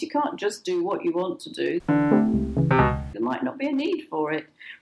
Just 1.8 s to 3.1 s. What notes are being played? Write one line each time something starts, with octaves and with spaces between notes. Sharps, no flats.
D3 E3
A3 C4 E4 G4
C#2
C#3 E3
C3
C#2 B2